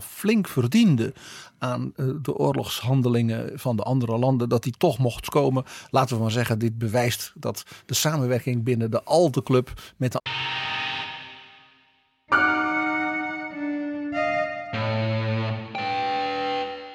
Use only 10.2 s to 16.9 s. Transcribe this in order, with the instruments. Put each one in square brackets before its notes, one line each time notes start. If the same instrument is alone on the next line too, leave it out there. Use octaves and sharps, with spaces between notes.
[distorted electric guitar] C3 D#4
[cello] D#4 F#5 [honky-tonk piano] D6 F6 F#6
[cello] D4
D#5 F5
[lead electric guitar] A2
B4 G5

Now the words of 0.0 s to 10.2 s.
flink verdiende aan eh, de oorlogshandelingen van de andere landen, dat die toch mocht komen. Laten we maar zeggen, dit bewijst dat de samenwerking binnen de Alte Club met de